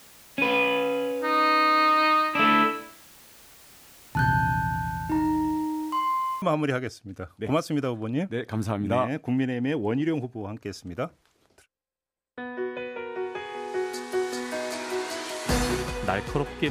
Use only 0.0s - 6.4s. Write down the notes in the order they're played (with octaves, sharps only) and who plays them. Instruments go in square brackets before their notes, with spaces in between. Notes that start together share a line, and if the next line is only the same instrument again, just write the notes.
[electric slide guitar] C#4 B4
[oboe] D#4
[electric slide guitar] A3 D4 [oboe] E4
[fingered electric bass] A#1 E2 C3 [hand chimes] A5 F#6 G6
[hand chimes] D#4 A#5
C6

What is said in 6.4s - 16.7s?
마무리하겠습니다. 네. 고맙습니다, 후보님. 네, 감사합니다. 네, 국민의힘의 원희룡 후보와 함께했습니다. 날카롭게